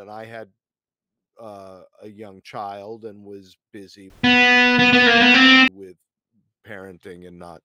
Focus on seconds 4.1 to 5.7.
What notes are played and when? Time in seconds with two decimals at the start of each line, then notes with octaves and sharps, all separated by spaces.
4.24 B3
4.79 B3
4.93 B3
5.06 A#3
5.21 B3
5.34 C4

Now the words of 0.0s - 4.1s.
and I had uh, a young child and was busy